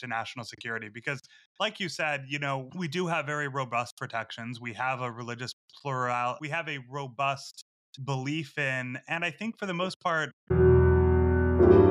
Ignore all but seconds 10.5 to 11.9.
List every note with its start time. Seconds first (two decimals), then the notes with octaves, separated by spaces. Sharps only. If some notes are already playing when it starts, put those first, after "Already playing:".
Already playing: E2 B2 F#3
11.59 G2 F#3 A3 E4 G4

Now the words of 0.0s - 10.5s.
to national security. Because, like you said, you know, we do have very robust protections. We have a religious plural, we have a robust belief in, and I think for the most part,